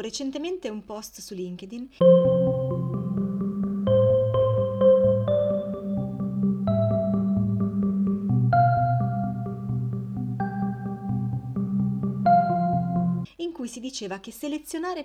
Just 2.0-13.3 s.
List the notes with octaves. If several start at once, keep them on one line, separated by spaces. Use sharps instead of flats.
F3 C5
C3
C3
F3
G3
G3
G3
G3
A2 C5
A2
A2 C5
G3
G3 C5
A2
G3 D5
G3
G3
C3
G3
G3
A2 E5
G3
G3
A2
G3
G3
G3
B2
B2 F5
B2
G3
B2
G3
B2
G3
B2
G3 G5
G3
G3
B2
C3
G3
C3
G3
F3 F5
F3
C3
F3